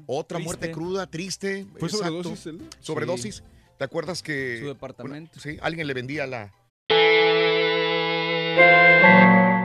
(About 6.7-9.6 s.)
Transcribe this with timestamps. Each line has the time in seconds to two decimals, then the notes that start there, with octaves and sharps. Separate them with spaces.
6.90 E3 A4 G#5
8.56 F4 C5
9.02 A#2 F#3 C#5 A5 B6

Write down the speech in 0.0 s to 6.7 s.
Otra Triste. muerte cruda, triste. ¿Fue exacto. sobredosis él? Sobredosis. ¿Te acuerdas que... Su departamento. Sí, alguien le vendía la,